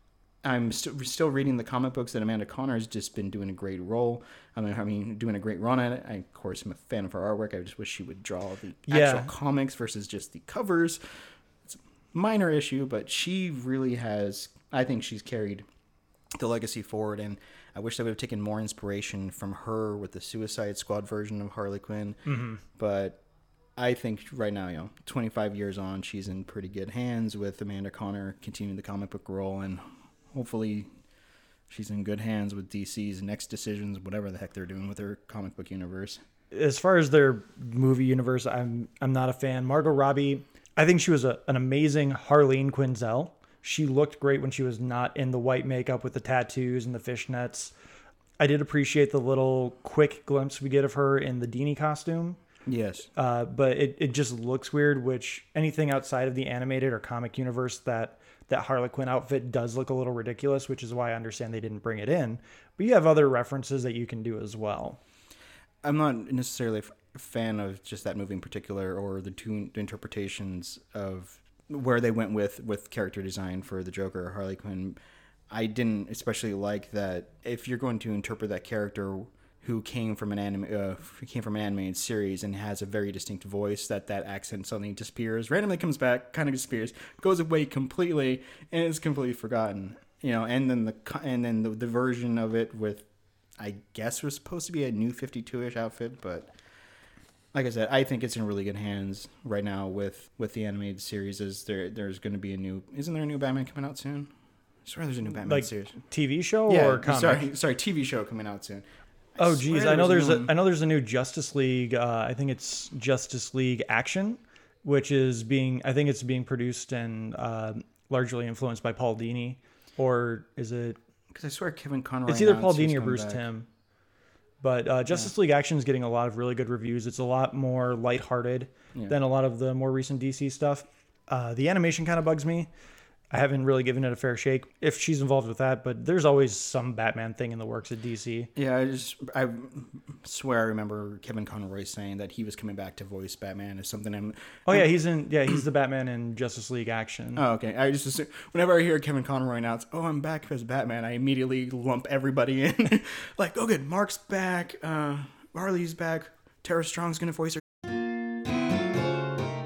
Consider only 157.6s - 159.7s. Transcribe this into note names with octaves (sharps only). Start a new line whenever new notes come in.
A#3 F4
D3 B3 C4 E4
F#3 A3 F4 F5
C#3 A3 F4 F#4 C5
C3 A3 D#4 G4 A#4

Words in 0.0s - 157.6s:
I'm st- still reading the comic books that Amanda Conner has just been doing a great role. I mean, I mean, doing a great run at it. I, of course, I'm a fan of her artwork. I just wish she would draw the Yeah. actual comics versus just the covers. It's a minor issue, but she really has. I think she's carried the legacy forward. And I wish they would have taken more inspiration from her with the Suicide Squad version of Harley Quinn. Mm-hmm. But I think right now, you know, 25 years on, she's in pretty good hands with Amanda Conner continuing the comic book role, and hopefully she's in good hands with DC's next decisions, whatever the heck they're doing with her comic book universe. As far as their movie universe, I'm I'm not a fan. Margot Robbie, I think she was a, an amazing Harleen Quinzel. She looked great when she was not in the white makeup with the tattoos and the fishnets. I did appreciate the little quick glimpse we get of her in the Dini costume. Yes. Uh, but it, it just looks weird, which anything outside of the animated or comic universe that that Harley Quinn outfit does look a little ridiculous, which is why I understand they didn't bring it in. But you have other references that you can do as well. I'm not necessarily a fan of just that movie in particular or the two interpretations of where they went with with character design for the Joker or Harley Quinn. I didn't especially like that if you're going to interpret that character who came from an anime uh, came from an animated series and has a very distinct voice that that accent suddenly disappears randomly comes back kind of disappears goes away completely and is completely forgotten you know and then the and then the, the version of it with I guess was supposed to be a new 52ish outfit but like I said, I think it's in really good hands right now with with the animated series. Is there? There's going to be a new. Isn't there a new Batman coming out soon? I swear there's a new Batman Like series. TV show Yeah, or comic? sorry, sorry, TV show coming out soon. I Oh geez, I know there's a new I know there's a new Justice League. Uh, I think it's Justice League Action, which is being I think it's being produced and uh, largely influenced by Paul Dini, or is it? because I swear Kevin Conroy. It's either Paul announced he was Dini or Bruce back. Timm. But uh, Justice League Action is getting a lot of really good reviews. It's a lot more lighthearted Yeah. than a lot of the more recent DC stuff. Uh, the animation kind of bugs me. I haven't really given it a fair shake if she's involved with that, but there's always some Batman thing in the works at DC. Yeah, I just I swear I remember Kevin Conroy saying that he was coming back to voice Batman as something. I'm, Oh yeah, he's in. Yeah, he's the Batman in Justice League Action. Oh, okay. I just assume, whenever I hear Kevin Conroy announce, "Oh, I'm back as Batman," I immediately lump everybody in. like, oh, good, Mark's back, uh, Harley's back, Tara Strong's gonna voice her.